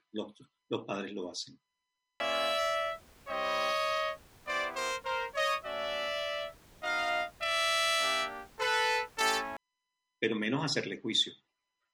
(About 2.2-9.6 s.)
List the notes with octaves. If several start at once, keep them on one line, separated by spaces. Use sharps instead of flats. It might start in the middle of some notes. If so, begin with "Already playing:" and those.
Already playing: A#3 C#4 F4 D5 E5
G3 C4 E4 G4 C#5 D#5
B3 E4 G4 C5 D5
A#4 C5
A#4 C5
C#5 D#5
A3 C#4 F#4 D5 E5
B3 D#4 F#4 D#5 F5
D5 E5
A#3 D4 G4
A4 B4
A3 C#4 E4 G4 A4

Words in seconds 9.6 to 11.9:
Pero menos hacerle juicio.